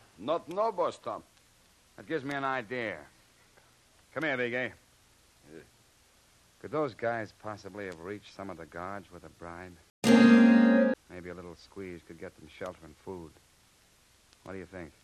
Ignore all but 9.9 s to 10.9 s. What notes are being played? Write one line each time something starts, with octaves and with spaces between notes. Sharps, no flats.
G#3 A#3 C4 C#4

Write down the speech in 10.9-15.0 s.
Maybe a little squeeze could get them shelter and food. What do you think?